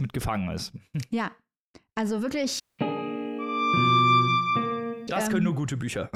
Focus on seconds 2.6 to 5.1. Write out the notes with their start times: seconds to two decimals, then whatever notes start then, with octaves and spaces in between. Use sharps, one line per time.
2.81 A#3 D4 G#4
3.41 D6
3.73 B2 F3
4.56 A#3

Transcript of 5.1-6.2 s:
Das können ähm, nur gute Bücher.